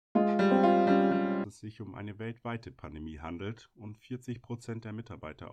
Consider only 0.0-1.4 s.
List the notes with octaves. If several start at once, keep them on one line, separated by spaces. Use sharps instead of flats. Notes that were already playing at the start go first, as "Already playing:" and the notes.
G#3 F4
G3
C4
F4
G3 C#4
G3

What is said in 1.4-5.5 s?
es sich um eine weltweite Pandemie handelt und 40 Prozent der Mitarbeiter